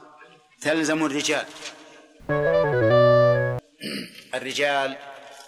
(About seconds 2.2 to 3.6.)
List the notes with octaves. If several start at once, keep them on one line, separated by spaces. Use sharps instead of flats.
D3 C#5
C#5
E3
D5
D3 C#5
B2 B4
A2 C#5
B2 D5
C#5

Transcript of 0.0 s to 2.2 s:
تلزم الرجال.